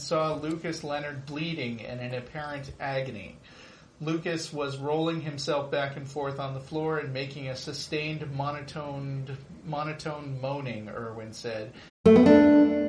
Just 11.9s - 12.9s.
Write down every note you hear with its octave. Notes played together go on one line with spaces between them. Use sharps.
A3
B3
D4